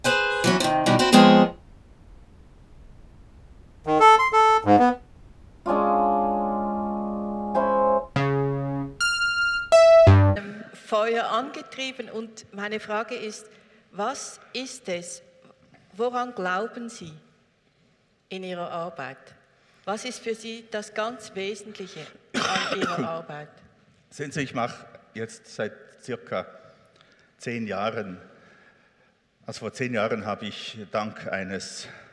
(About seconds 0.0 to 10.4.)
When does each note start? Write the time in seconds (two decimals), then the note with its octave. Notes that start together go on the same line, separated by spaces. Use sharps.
0.04 G#4 B4 C5 G#5
0.44 E3 F#3 C#4
0.60 C3 D#3
0.86 B2 D#3 E3 G3
0.99 C4 E4 F#4
1.12 F3 G#3 B3 C4 G#4 C#5
3.87 D#3
4.00 A4
4.19 C6
4.33 A4
4.65 G#2
4.79 B3
5.66 G#3 C#4 D4 F4
7.54 C#4 E4 C5 G#5
8.16 C#3
9.01 F6
9.72 E5
10.07 G2